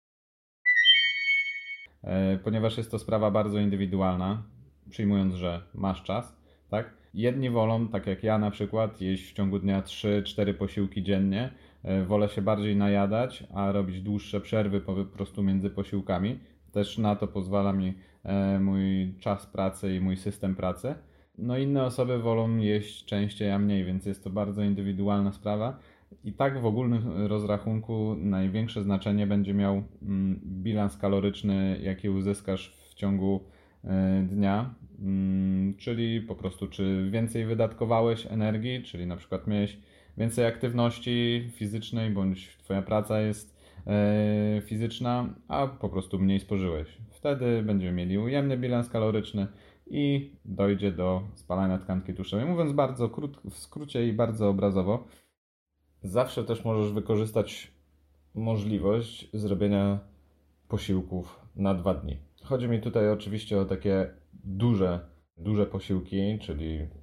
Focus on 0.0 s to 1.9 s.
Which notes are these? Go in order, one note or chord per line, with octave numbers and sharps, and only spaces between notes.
B6
A#6
G7
C#7